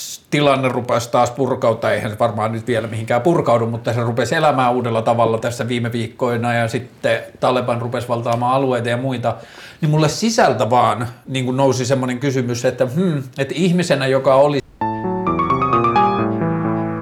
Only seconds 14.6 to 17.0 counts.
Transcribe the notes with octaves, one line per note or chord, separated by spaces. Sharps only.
A2 A5
F#3
E2 D6
C#6
C3 C#6
D#6
A#2 D#6
D6
G3 G#5
A2
E3
A2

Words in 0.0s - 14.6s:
tilanne rupesi taas purkautua, eihän se varmaan nyt vielä mihinkään purkaudu, mutta se rupesi elämään uudella tavalla tässä viime viikkoina ja sitten Taleban rupesi valtaamaan alueita ja muita, niin mulle sisältä vaan niin kuin nousi semmoinen kysymys, että, hmm, että ihmisenä, joka oli